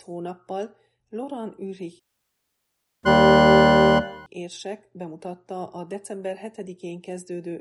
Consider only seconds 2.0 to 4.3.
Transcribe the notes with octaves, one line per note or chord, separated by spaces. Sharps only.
D#2 G3 C6 F#6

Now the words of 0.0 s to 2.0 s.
hónappal Laurent Ulrich